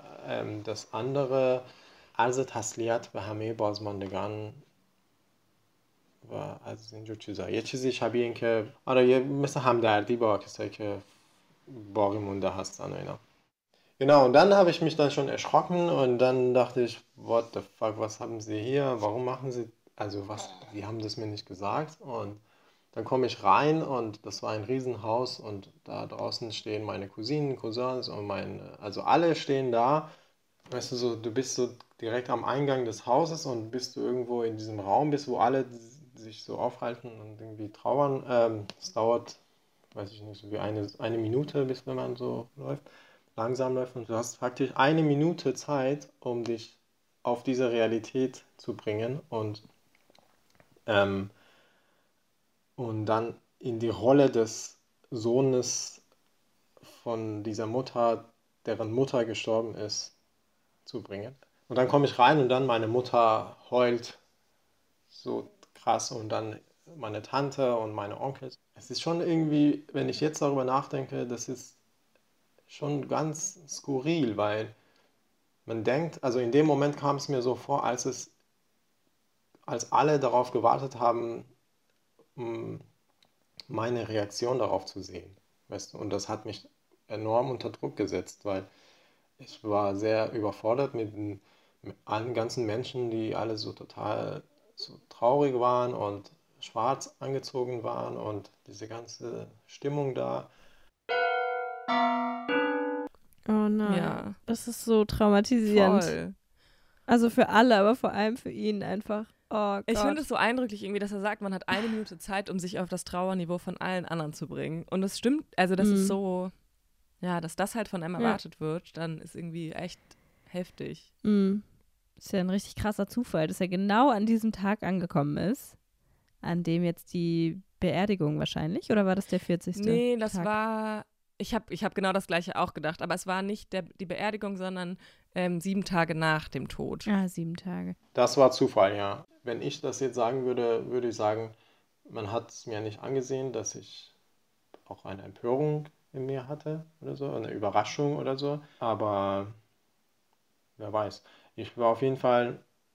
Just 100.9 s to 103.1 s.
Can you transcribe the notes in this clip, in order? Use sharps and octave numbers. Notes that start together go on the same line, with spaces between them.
A#4 B4 F5 F#5
B3 E5 F5 A#5 D6 C#7
C#4 D4 B4